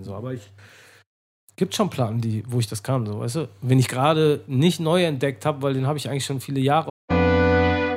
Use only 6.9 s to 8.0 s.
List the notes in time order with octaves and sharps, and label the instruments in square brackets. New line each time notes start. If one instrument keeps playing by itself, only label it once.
[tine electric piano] F2 [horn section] B3 D4 B4